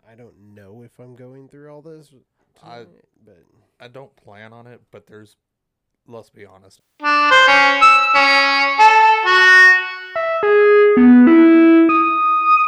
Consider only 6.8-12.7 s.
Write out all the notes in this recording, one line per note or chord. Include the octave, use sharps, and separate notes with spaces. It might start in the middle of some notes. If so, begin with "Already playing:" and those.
D4
C5
C#4
E6
C#4
A4
F#4
E5
G#4
B3
E4
D#6